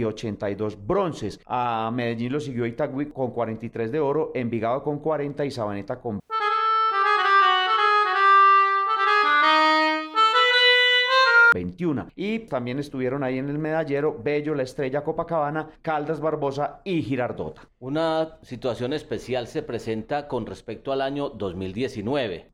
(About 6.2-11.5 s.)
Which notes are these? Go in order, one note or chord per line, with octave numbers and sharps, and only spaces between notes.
A4
G#4
A4
G4
G#4
F#4
G4
F#4
A4
G#4
F#4
G4
A4
G4
G#4
D4
D#4
A4
B4
B4
C5
A#4